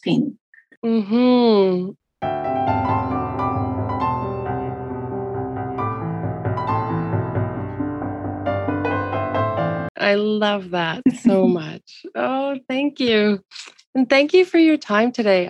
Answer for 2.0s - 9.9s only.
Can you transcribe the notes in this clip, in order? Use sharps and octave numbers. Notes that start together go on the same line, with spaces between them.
D2 E5 G5
C3 E5 G5
G5
E1 F5 A5
B5
E1 A5 C6
D2 D6
C3 B5 D6
E1
E1
B5
B2 A5 C6
G3
C2
C2
B2
G3
C2
C2
A2 B5 D6
E3
B1
B1
B5
A2 A5 C6
E3
B1
B1
G2
D3
G1
G1
G2 D5 F5
D3 B4
B4
G1 C5
G1 C5 E5
A2 C5 E5
E3 D5 F5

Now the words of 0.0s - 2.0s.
painting Mm-hmm.